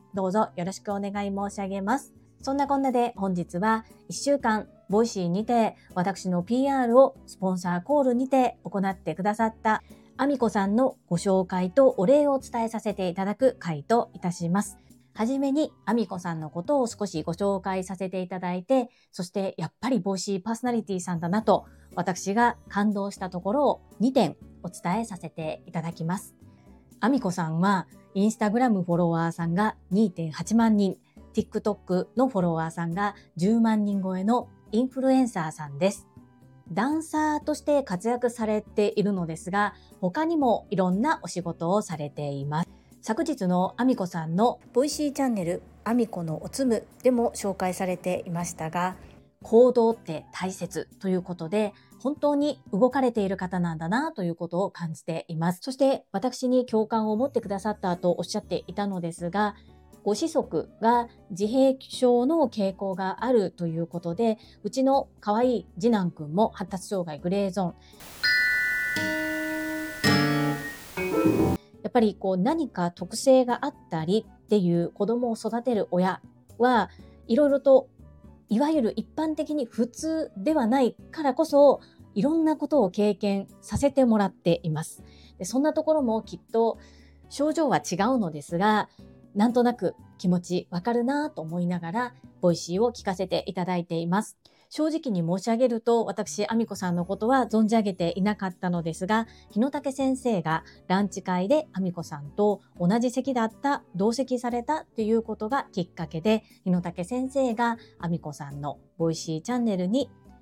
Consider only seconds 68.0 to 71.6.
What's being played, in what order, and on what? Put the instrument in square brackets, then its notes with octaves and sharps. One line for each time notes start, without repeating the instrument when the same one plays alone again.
[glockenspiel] F#6 A6 B6
[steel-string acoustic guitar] D#4
[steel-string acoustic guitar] D3 A#3 C#4 [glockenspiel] A#6
[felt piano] F#3 C#7 D#7
D#4 E4 A4 A#4 C5
F#2 A#2 E3 G3 D#4
F1 C2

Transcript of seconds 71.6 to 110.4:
やっぱりこう何か特性があったりっていう子供を育てる親はいろいろといわゆる一般的に普通ではないからこそいろんなことを経験させてもらっています。でそんなところもきっと症状は違うのですが、なんとなく気持ちわかるなと思いながら、 Voicy を聞かせていただいています。正直に申し上げると、私、アミコさんのことは存じ上げていなかったのですが、ひのたけ先生がランチ会でアミコさんと同じ席だった、同席されたっていうことがきっかけで、ひのたけ先生がアミコさんの Voicy チャンネルに